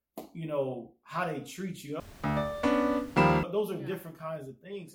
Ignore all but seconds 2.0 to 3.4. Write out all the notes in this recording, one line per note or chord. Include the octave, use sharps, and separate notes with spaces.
D2
D5
B3 C#4 D4
D#2 F3 G3 A#3 B5 E7